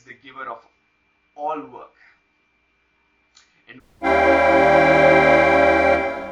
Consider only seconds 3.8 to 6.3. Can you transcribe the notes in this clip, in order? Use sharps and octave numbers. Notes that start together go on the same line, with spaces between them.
D#2 G3 C#4 E4 F5 G5